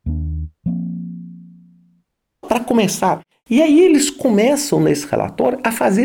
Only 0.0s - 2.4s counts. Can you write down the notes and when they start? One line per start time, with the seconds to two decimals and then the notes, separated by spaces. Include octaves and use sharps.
0.06 D#2 D#3 A#3 D4
0.66 F3 A#3 C4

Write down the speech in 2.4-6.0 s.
para começar. E aí eles começam nesse relatório a fazer